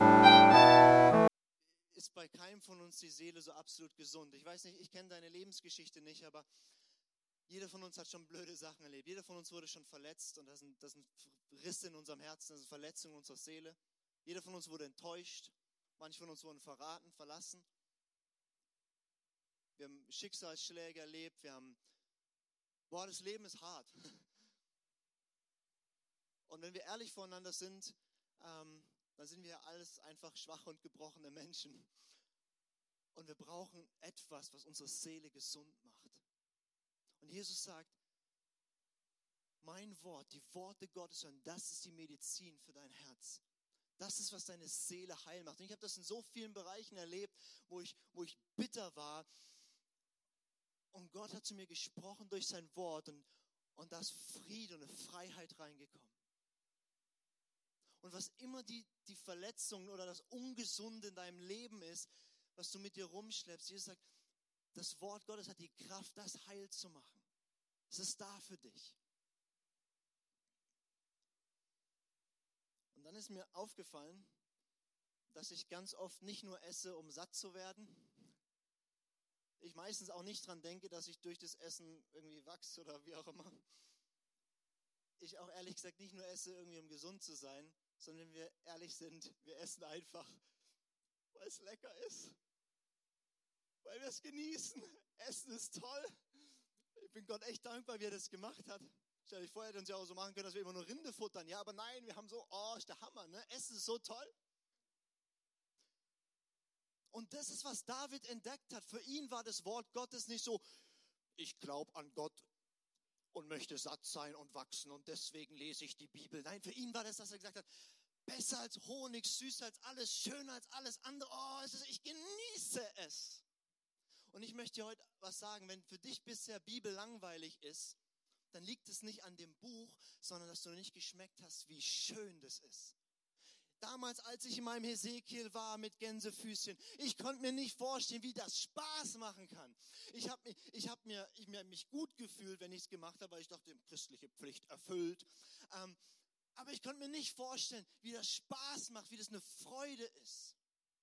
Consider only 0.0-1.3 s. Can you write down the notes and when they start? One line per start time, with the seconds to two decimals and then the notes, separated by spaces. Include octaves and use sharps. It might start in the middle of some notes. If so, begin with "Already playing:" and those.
Already playing: A2 G3 D4
0.23 G5
0.51 B2 B3 E4 A5
1.12 E3 A3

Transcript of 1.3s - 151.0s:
ist bei keinem von uns die Seele so absolut gesund. Ich weiß nicht, ich kenne deine Lebensgeschichte nicht, aber jeder von uns hat schon blöde Sachen erlebt. Jeder von uns wurde schon verletzt und das sind, das sind Risse in unserem Herzen, das sind Verletzungen unserer Seele. Jeder von uns wurde enttäuscht. Manche von uns wurden verraten, verlassen. Wir haben Schicksalsschläge erlebt. Wir haben, boah, das Leben ist hart. Und wenn wir ehrlich voneinander sind, ähm, dann sind wir alles einfach schwache und gebrochene Menschen. Und wir brauchen etwas, was unsere Seele gesund macht. Und Jesus sagt, mein Wort, die Worte Gottes, und das ist die Medizin für dein Herz. Das ist, was deine Seele heil macht. Und ich habe das in so vielen Bereichen erlebt, wo ich, wo ich bitter war. Und Gott hat zu mir gesprochen durch sein Wort und, und da ist Friede und eine Freiheit reingekommen. Und was immer die, die Verletzung oder das Ungesunde in deinem Leben ist, was du mit dir rumschleppst, Jesus sagt, das Wort Gottes hat die Kraft, das heil zu machen. Es ist da für dich. Und dann ist mir aufgefallen, dass ich ganz oft nicht nur esse, um satt zu werden. Ich meistens auch nicht dran denke, dass ich durch das Essen irgendwie wachse oder wie auch immer. Ich auch ehrlich gesagt nicht nur esse, irgendwie um gesund zu sein, sondern wenn wir ehrlich sind, wir essen einfach, weil es lecker ist weil wir es genießen. Essen ist toll. Ich bin Gott echt dankbar, wie er das gemacht hat. Stell dir vor, er hätte uns ja auch so machen können, dass wir immer nur Rinde futtern. Ja, aber nein, wir haben so, oh, ist der Hammer, ne? Essen ist so toll. Und das ist, was David entdeckt hat. Für ihn war das Wort Gottes nicht so, ich glaube an Gott und möchte satt sein und wachsen und deswegen lese ich die Bibel. Nein, für ihn war das, dass er gesagt hat, besser als Honig, süßer als alles, schöner als alles andere. Oh, ich genieße es. Und ich möchte dir heute was sagen, wenn für dich bisher Bibel langweilig ist, dann liegt es nicht an dem Buch, sondern dass du nicht geschmeckt hast, wie schön das ist. Damals, als ich in meinem Hesekiel war mit Gänsefüßchen, ich konnte mir nicht vorstellen, wie das Spaß machen kann. Ich habe mich, ich hab mir, ich mir mich gut gefühlt, wenn ich es gemacht habe, weil ich dachte, christliche Pflicht erfüllt. Ähm, aber ich konnte mir nicht vorstellen, wie das Spaß macht, wie das eine Freude ist.